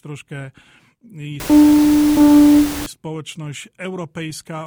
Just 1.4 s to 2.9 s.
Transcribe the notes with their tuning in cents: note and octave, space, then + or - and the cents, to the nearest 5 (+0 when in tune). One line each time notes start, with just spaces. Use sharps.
D4 +25
D4 +0